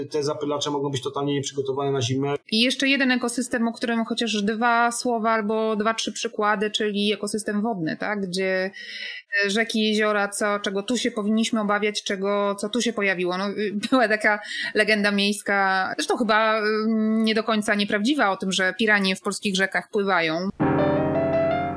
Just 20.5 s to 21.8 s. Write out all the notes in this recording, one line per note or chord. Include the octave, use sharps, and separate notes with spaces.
F#1 F#2 D#3 G3
D5
D#5
E5
E5
F5